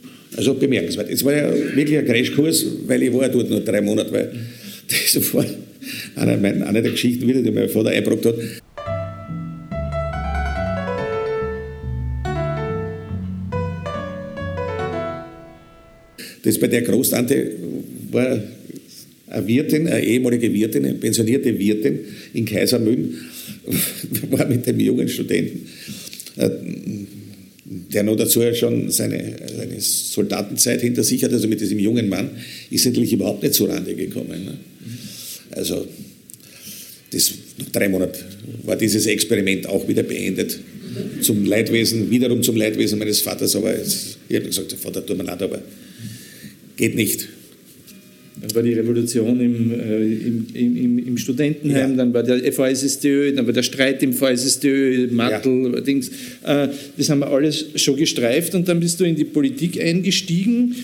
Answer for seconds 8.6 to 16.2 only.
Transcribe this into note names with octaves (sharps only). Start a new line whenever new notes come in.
D5
G2 E3 A3 D4 E5
C#3 E3 B3 D4
D2 D3 G3 E5
E5
C#2 C#3 E3 F#5
G5
F#5
F#5
G2 F#3 C#4 E5
E5
C#5
B4
C#3 G3 C#4 A4
A4
A4
D2 C#3 G3
C#2 B2 G3 B3
D2 D3 A3 D4 F#4
E4
A4
G2 E3 A3
F#2 C#3 F#3 A3
F#2 C#3 E3 B4
D5
C#3 F#3 A3 D4 C#5
F#2 E3 G3 D4 C#5
B4
A4
C#3 E3 B3 F#4
E4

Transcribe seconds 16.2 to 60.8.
Das bei der Großtante war eine Wirtin, eine ehemalige Wirtin, eine pensionierte Wirtin in Kaisermühlen, war mit dem jungen Studenten äh, der noch dazu schon seine, seine Soldatenzeit hinter sich hat, also mit diesem jungen Mann, ist natürlich überhaupt nicht zu Rande gekommen. Ne? Also, das, nach drei Monaten war dieses Experiment auch wieder beendet. Zum Leidwesen, wiederum zum Leidwesen meines Vaters, aber jetzt, ich habe gesagt, Vater, tut mir leid, aber geht nicht. Dann war die Revolution im, äh, im, im, im, Studentenheim, ja. dann war der VSSDÖ, dann war der Streit im VSSDÖ, Mattel, ja. Dings. Äh, das haben wir alles schon gestreift und dann bist du in die Politik eingestiegen,